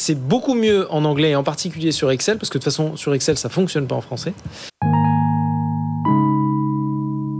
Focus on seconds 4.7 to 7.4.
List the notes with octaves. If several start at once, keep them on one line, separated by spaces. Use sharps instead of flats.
G#2 D#3 A#3 G#5
A#5
G#5
C#3 G#3 D#4 B5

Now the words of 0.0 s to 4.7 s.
C'est beaucoup mieux en anglais et en particulier sur Excel, parce que de toute façon, sur Excel, ça fonctionne pas en français.